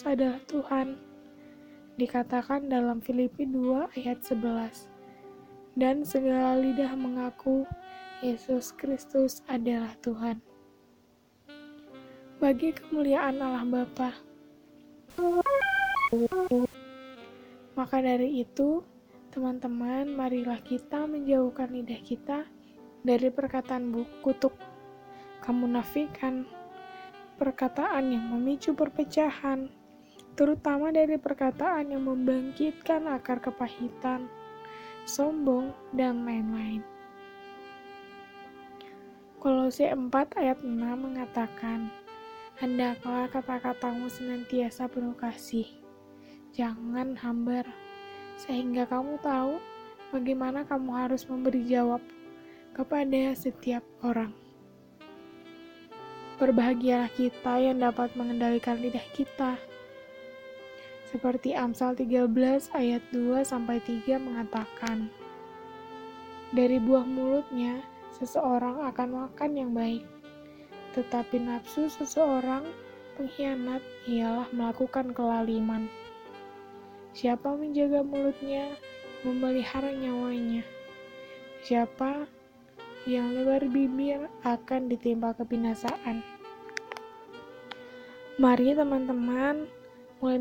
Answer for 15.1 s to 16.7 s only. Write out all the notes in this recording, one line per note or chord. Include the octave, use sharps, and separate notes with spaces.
F4
C#5
G5
C#6
A#3
F#4
B3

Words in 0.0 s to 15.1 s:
adalah Tuhan. Dikatakan dalam Filipi 2 ayat 11. Dan segala lidah mengaku Yesus Kristus adalah Tuhan. Bagi kemuliaan Allah Bapa.